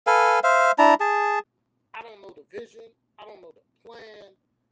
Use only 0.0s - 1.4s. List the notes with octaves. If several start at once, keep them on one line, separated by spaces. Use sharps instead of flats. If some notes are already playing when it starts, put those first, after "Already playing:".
A4 B4 F5 G#5
C5 E5 F5
D4 E4 A5 A#5
G#4 A5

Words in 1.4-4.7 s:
I don't know the vision. I don't know the plan.